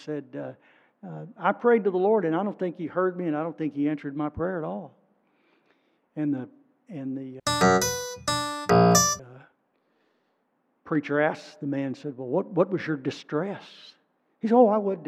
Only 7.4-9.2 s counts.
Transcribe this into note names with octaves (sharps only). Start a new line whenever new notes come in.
D4
F#2
B4
D4
A#1
D5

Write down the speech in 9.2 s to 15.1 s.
uh, preacher asked the man, said, Well, what, what was your distress? He said, Oh, I wasn't